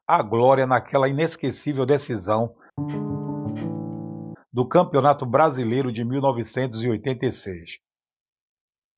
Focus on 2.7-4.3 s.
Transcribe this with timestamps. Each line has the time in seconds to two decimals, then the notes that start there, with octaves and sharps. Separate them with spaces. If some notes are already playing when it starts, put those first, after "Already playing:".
2.78 D3
2.94 G#3
3.10 D3
3.28 D4
3.44 A2
3.61 E3